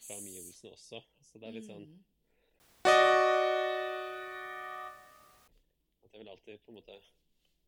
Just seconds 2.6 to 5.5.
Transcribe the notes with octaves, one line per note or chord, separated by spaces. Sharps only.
F#4 D5 D#5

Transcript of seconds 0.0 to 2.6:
fra omgivelsene også. Så det er litt sånn Mm.